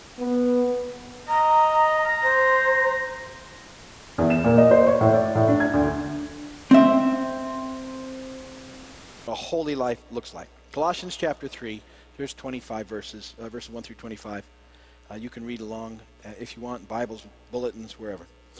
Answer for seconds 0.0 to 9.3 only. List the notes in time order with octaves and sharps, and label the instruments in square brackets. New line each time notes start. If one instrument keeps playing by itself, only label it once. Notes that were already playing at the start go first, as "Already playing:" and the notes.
[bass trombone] B3
[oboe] D#5 [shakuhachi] A#5
[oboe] A#5
[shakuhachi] C5
[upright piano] E2
E7
A#2
D#5
C5
C#5
A2
D5
A2
D4
G#6
D2
[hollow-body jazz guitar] C4 E5